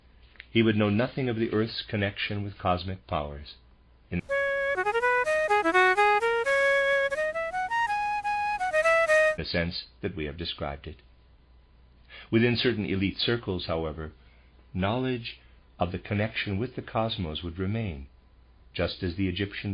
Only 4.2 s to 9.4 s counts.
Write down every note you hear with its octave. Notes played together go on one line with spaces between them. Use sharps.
C#5
F#4
G#4
A#4
B4
D#5
G#4
E4
F#4
G#4
A#4
C#5
C#5
D#5
E5
F#5
A#5
G#5
G#5
F#5
D#5
E5
D#5